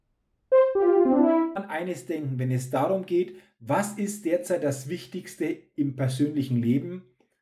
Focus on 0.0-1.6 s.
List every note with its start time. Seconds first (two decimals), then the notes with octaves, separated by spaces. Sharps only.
0.52 C5
0.75 G4
0.82 F4
0.88 G4
0.96 F4
1.05 C4
1.12 D4
1.19 E4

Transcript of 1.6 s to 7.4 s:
an eines denken, wenn es darum geht, was ist derzeit das Wichtigste im persönlichen Leben?